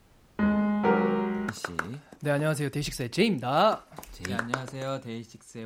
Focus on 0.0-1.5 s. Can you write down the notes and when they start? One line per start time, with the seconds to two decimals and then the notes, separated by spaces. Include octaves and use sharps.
0.39 G#3
0.83 F#3 G4 A#4